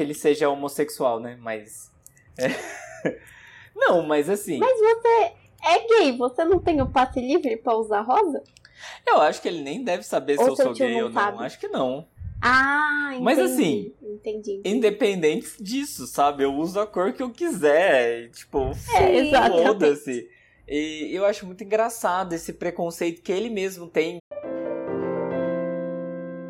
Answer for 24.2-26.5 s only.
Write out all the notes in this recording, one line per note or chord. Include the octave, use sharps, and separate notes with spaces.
D5
E3 A3 C4 E4 C5 E5
A#4 D5
C3 F3 C4 E4 G4 A#4
A4 C5
A#4 D5
F3 C4 E4 C5 E5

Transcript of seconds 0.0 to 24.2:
ele seja homossexual, né? Mas. é. Não, mas assim. Mas você é gay, você não tem o passe livre pra usar rosa? Eu acho que ele nem deve saber se Ou eu seu sou gay ou não. sabe? Acho que não. Ah, entendi. Mas assim, Entendi. Independente disso, sabe? Eu uso a cor que eu quiser. Tipo, É, foda-se. E eu acho muito engraçado esse preconceito que ele mesmo tem,